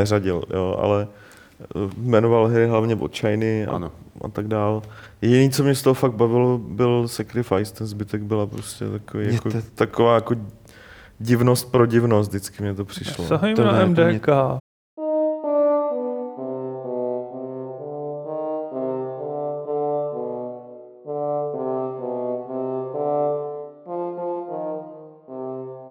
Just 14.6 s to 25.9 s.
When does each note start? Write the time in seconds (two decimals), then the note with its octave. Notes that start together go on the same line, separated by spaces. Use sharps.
14.98 D#4
15.44 D4
15.91 B3
16.38 C3
16.84 B2
17.31 C3
17.78 D3
18.25 D#3
18.72 C3
19.18 D3
19.66 D3
20.13 B2
21.06 D3
21.54 C3
22.00 B2
22.47 C3
22.94 D3
23.87 F3
24.18 F3
24.49 D#3
25.28 C3